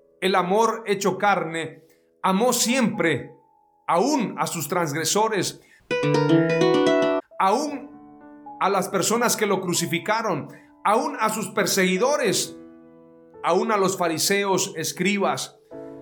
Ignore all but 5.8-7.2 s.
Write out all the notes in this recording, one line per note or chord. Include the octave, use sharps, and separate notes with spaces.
B4
D3
A#4
E3
B4
F#4
D4
E5
D4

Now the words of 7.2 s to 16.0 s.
aún a las personas que lo crucificaron, aún a sus perseguidores, aún a los fariseos, escribas,